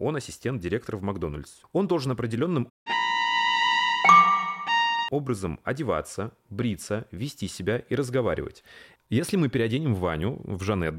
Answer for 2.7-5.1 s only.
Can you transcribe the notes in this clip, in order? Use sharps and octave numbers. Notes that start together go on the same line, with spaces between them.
A#5 B5
G5 D6
A#5